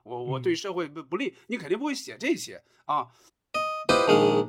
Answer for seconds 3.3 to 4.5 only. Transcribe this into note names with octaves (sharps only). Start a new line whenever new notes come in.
D#5
E4 F4 G4 B4 C5 D#5
A#1 D#3 G#3 F5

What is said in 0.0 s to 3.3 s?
我我对社会不不利，你肯定不会写这些啊。